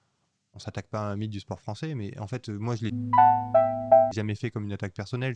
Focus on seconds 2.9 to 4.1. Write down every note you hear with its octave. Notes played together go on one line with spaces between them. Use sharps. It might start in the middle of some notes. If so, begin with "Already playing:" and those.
Already playing: A2 B3
B5
F#5 A5
E5 G5
E5 G5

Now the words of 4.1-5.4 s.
jamais fait comme une attaque personnelle.